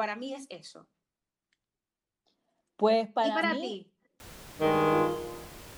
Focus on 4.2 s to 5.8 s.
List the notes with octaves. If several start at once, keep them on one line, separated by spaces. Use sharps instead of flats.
G2 D#3 G#3
F4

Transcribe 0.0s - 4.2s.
para mí es eso, pues para, para mí, ti?